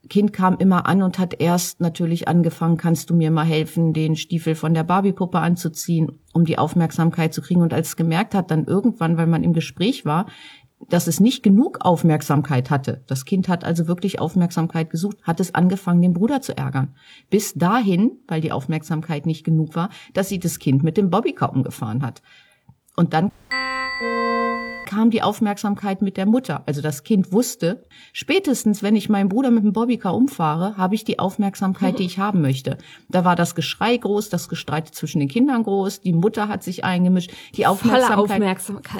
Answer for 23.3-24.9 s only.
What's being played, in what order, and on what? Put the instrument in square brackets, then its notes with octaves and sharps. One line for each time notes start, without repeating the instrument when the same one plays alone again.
[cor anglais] C4 [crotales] B6
[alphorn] A#3 [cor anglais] C5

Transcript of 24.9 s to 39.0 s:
kam die Aufmerksamkeit mit der Mutter. Also das Kind wusste, spätestens wenn ich meinen Bruder mit dem Bobbycar umfahre, habe ich die Aufmerksamkeit, die ich haben möchte. Da war das Geschrei groß, das Gestreit zwischen den Kindern groß, die Mutter hat sich eingemischt, die Aufmerksamkeit, Aufmerksamkeit.